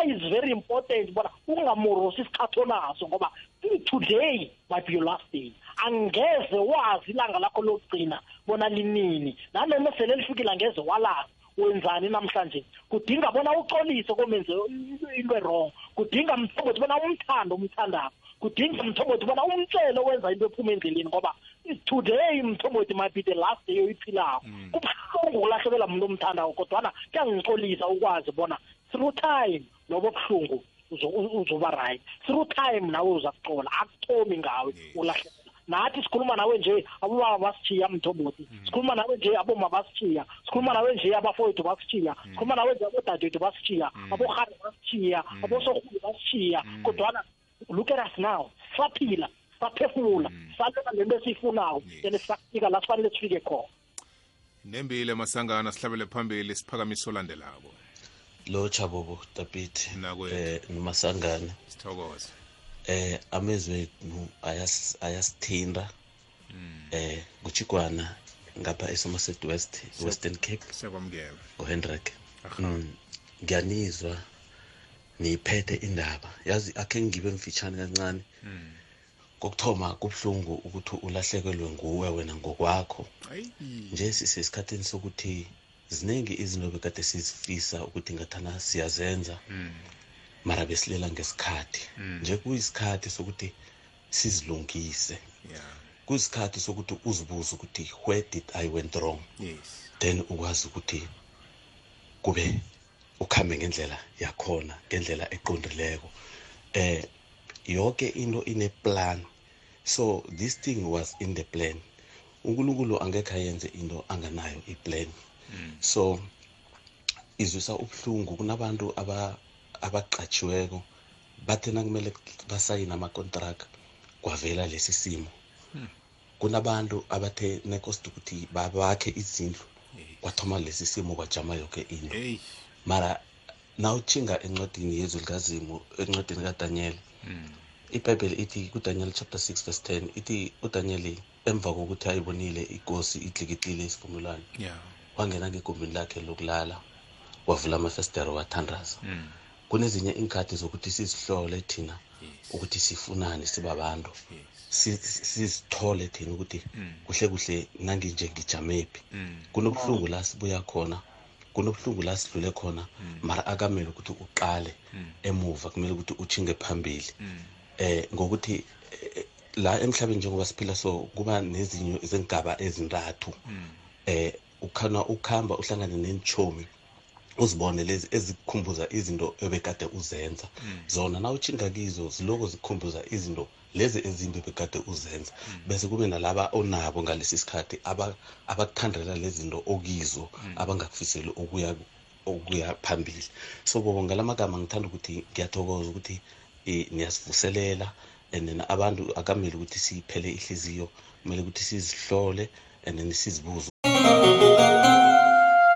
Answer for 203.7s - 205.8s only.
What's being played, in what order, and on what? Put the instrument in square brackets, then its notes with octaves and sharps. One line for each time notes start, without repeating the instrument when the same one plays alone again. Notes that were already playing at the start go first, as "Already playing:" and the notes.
[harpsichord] C#4
C4
[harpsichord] A#3 [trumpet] D#5
[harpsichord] F#3
G#3
[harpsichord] A#3 [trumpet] F#5
[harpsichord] C4
[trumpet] F5